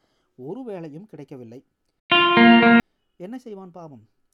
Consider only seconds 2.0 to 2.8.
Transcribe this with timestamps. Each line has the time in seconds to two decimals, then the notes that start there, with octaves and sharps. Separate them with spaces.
2.12 F4
2.37 A#3
2.62 A#3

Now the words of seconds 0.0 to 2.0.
ஒரு வேலையும் கிடைக்கவில்லை.